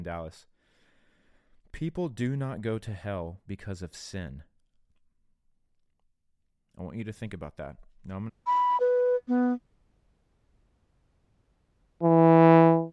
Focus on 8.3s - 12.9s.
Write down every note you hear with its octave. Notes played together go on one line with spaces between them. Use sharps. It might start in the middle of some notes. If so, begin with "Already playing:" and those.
B5
B4
B3
E3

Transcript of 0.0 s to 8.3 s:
Dallas. People do not go to hell because of sin. I want you to think about that. Now I'm going